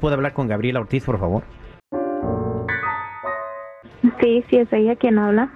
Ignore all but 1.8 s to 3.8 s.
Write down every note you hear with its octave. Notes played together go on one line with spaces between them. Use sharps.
C#4 D4 F4 G4
A#1 F#2 A3
F#6 G#6 A6 B6 C#7
A5 A#5 D#6
C#5 E5 C6 D#6 A#6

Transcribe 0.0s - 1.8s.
¿Puedo hablar con Gabriela Ortiz, por favor?